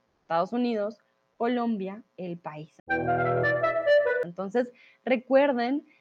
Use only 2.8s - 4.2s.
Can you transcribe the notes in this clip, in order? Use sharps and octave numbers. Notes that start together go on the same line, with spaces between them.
E2 B2 G5
F5
F5
E5
D5
E5
D5
B4